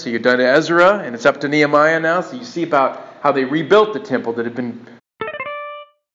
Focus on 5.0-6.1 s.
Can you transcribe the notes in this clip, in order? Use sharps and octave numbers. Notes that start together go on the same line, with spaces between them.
A4
D#5
D5
C5
D5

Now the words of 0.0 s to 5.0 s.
So you've done Ezra, and it's up to Nehemiah now. So you see about how they rebuilt the temple that had been